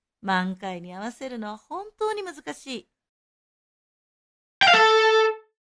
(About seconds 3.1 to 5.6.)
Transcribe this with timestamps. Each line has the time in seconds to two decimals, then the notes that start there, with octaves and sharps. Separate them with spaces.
4.63 G5
4.68 F5
4.74 A4